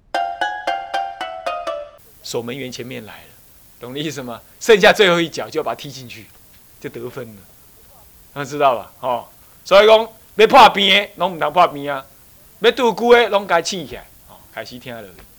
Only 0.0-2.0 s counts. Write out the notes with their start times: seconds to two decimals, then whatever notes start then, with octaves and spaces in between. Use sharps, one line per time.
0.14 F5 G5
0.41 F#5 G#5
0.67 F5 G5
0.94 F5 G5
1.21 E5 F#5
1.46 D#5 F5
1.67 D5 E5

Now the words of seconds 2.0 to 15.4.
守门员前面来了，懂的意思吗？剩下最后一脚就要把它踢进去。就得分了，那知道吧？哦，所以讲要破边的，拢唔通破边啊；要拄久的，拢该醒起来，哦，开始听落去，